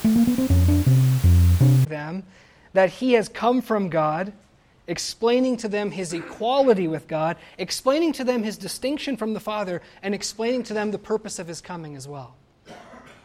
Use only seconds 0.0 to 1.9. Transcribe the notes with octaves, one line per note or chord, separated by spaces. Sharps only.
A3
A#3
B3
C4
F2 C#4
D4
C3 C#4
F2
C3 D4